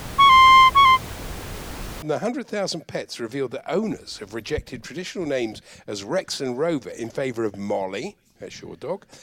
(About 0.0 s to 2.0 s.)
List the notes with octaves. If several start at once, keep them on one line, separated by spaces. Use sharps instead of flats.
C#6
C6
C#6
C6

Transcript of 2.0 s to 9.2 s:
than 100,000 pets revealed that owners have rejected traditional names as Rex and Rover in favour of Molly. Your dog,